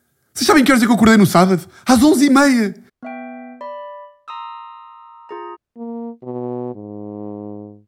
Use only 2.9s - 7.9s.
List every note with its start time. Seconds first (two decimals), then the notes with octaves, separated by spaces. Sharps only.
3.03 B3 E5 G5
3.61 D5 B5
4.28 A#5 C6 D#6 E6
5.29 F4 G#4 A#5
5.77 A#3
6.23 B2
6.75 G#2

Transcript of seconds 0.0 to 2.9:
Vocês sabem que horas é que eu acordei no sábado? Às 11h30.